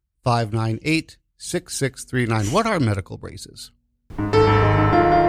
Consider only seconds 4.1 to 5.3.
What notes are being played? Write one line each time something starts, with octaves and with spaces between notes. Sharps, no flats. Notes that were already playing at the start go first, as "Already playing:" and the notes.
G#2
G#1 A4
G#1
G#3
G#2
G#1 F4
F4